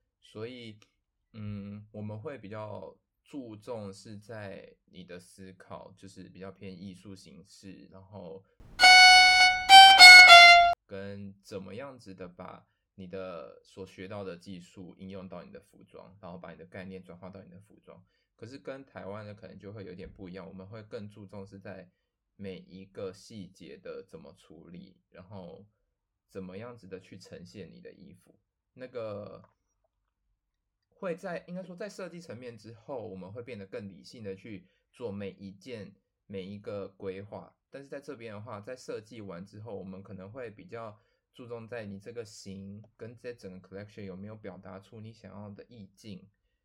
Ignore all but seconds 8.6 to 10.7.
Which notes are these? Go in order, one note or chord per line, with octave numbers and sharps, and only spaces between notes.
F#5
G5
F#5
F5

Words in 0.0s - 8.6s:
所以嗯，我们会比较注重是在你的思考，就是比较偏艺术形式，然后。